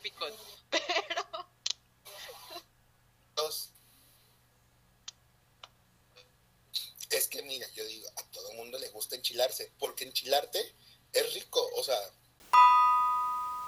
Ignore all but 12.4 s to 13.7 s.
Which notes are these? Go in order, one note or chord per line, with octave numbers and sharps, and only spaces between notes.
B5 D#6